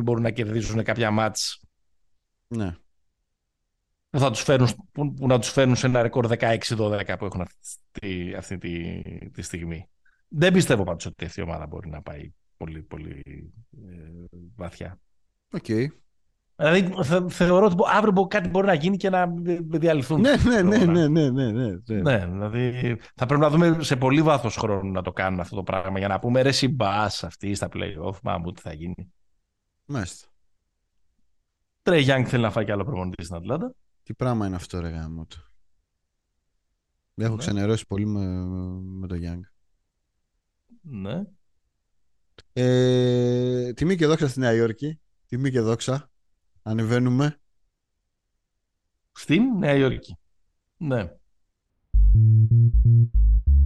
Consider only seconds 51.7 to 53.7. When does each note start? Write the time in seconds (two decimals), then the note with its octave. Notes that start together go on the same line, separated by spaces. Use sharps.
51.94 G1
52.15 A2
52.51 A#2
52.73 A1
52.85 A#2
53.14 G#1
53.47 C#2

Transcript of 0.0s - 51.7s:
μπορούν να κερδίσουν κάποια μάτς. Ναι. Που, θα τους φέρουν, που, που να τους φέρουν σε ένα ρεκόρ 16-12 που έχουν αυτή, αυτή τη, τη στιγμή. Δεν πιστεύω πάντως ότι αυτή η ομάδα μπορεί να πάει πολύ, πολύ ε, βαθιά. OK. Okay. Δηλαδή θεωρώ ότι αύριο κάτι μπορεί να γίνει και να διαλυθούν. Ναι, ναι, ναι, ναι, ναι, ναι, ναι, ναι. δηλαδή θα πρέπει να δούμε σε πολύ βάθος χρόνου να το κάνουν αυτό το πράγμα για να πούμε ρε συ μπας αυτοί στα play-off, μα μου τι θα γίνει. Μάλιστα. Τρέι Γιάνγκ θέλει να φάει κι άλλο προπονητής στην Ατλάντα. Τι πράγμα είναι αυτό ρε γαμώτο. Έχω ναι. ξενερώσει πολύ με, με το Γιάνγκ. Ναι. Ε, τιμή και δόξα στη Νέα Υόρκη. Τιμή και δόξα. Ανεβαίνουμε. Στην Νέα Υόρκη. Ναι.